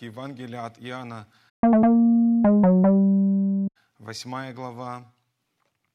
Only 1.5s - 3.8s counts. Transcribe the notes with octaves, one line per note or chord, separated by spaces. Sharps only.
A#3
A3
A#3
G#3
F#3
G3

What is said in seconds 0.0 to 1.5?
Евангелие от Иоанна,